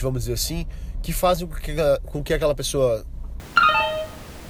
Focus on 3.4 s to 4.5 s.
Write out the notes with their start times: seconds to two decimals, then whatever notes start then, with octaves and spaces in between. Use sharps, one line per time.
3.57 F6
3.63 D#6
3.69 D#5
3.74 A5
3.80 D#5